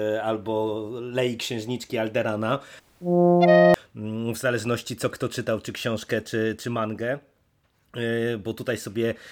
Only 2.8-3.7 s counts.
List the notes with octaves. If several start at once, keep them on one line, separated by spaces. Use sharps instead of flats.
F3
F5
D#5